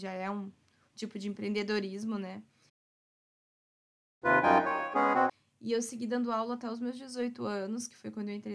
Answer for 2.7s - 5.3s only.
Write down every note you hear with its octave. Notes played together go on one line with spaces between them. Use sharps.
D#2 C3 F4 B4
F#2 G3 D#4 F4 G5 G#5
C#5
G#3 B3 C#4 G#4
B2 C4 F#4